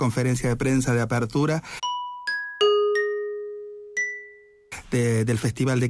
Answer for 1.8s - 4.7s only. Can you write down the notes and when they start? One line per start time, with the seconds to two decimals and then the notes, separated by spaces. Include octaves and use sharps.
1.83 B5
2.27 G#6
2.61 G#4
2.95 A#6
3.97 B6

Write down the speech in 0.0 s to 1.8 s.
conferencia de prensa de apertura